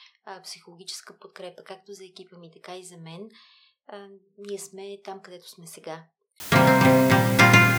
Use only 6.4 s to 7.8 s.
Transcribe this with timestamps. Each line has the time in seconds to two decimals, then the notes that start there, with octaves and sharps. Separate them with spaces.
6.52 C3 G3 A#3
6.67 C4
6.81 C3 G3
7.10 A#2 G3
7.39 A#2 G3 F4
7.53 F4